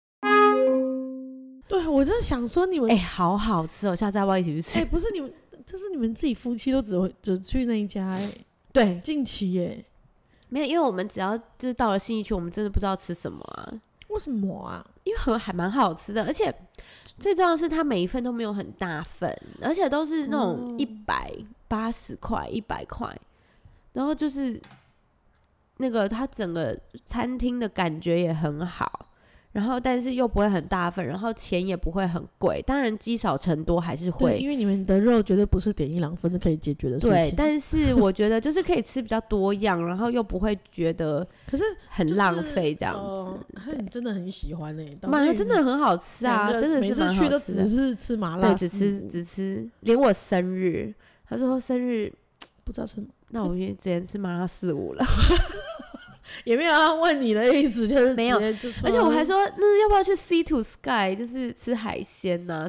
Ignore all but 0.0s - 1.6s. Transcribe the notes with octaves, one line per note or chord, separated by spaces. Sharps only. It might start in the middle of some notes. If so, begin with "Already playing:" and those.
C4 G#4
C4
C5
C4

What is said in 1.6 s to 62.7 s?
对，我真的想说你们，哎、欸，好好吃哦，下次要不要一起去吃？哎、欸，不是你们，这是你们自己夫妻都只会只去那一家哎、欸，对，近期耶、欸，没有，因为我们只要就是到了新一区，我们真的不知道吃什么啊。为什么啊？因为还还蛮好吃的，而且最重要的是它每一份都没有很大份，而且都是那种一百八十块、一百块，然后就是那个它整个餐厅的感觉也很好，然后但是又不会很大份，然后钱也不会很贵。当然积少成多还是会，因为你们的肉绝对不是点一两份就可以解决的事情。对， 但是我觉得就是可以吃比较多样，然后又不会觉得可是很浪费这样子。那你真的很喜欢呢？麻辣真的很好吃啊，真的是每次去都只是吃麻辣，只吃只吃，连我生日，他说生日不知道吃，那我也只能吃麻辣四五了。也没有要问你的意思，就是没有。而且我还说，那要不要去 Sea to Sky，就是吃海鲜呐、啊？